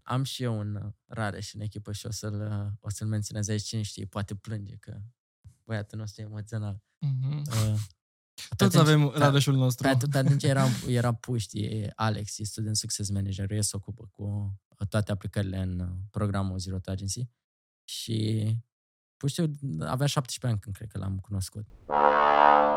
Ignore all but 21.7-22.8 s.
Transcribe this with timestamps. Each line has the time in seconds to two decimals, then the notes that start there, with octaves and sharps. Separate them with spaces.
21.90 D2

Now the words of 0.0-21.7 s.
Am și eu un uh, Rareș în echipă și o să-l, uh, o să-l menționez aici. Cine știe, poate plânge că băiatul nostru e emoțional. Mhm. Uh, Toți atunci- avem da, Rareșul nostru. Pe atunci, atunci era, era puști, e Alex, e student success manager, el se ocupă cu toate aplicările în uh, programul Zero to Agency și puștiu avea 17 ani când cred că l-am cunoscut.